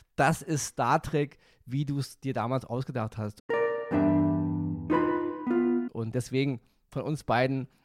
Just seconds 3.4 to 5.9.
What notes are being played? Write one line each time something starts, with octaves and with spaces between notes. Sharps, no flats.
A#4 D5
E2 G2 G3 D4 E5
D#4 F4 B4 B5
B3 F4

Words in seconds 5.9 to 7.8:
Und deswegen von uns beiden